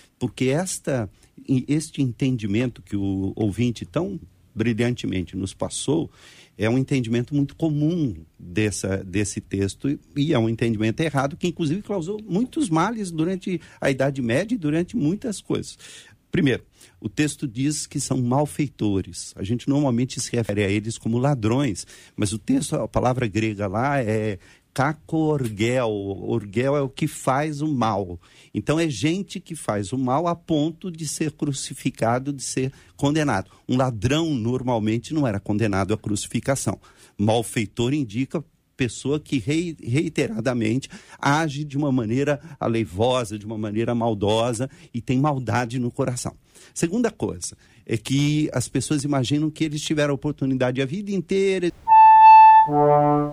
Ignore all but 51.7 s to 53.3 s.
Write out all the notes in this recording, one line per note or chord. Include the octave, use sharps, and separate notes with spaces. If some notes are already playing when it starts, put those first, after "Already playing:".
A5
D3